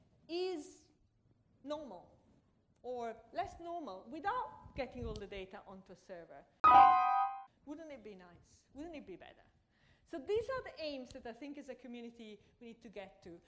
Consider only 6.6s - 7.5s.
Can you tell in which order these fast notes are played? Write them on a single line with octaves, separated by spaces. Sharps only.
D#6 B5 F#5 G5 C6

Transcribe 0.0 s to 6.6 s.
is normal or less normal without getting all the data onto a server.